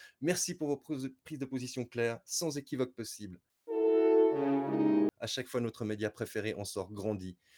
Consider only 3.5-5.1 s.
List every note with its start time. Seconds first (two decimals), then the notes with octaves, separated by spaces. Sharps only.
3.69 E4 F#4 A4
4.32 C#3
4.67 A#2 G#3 D#4 E4 G4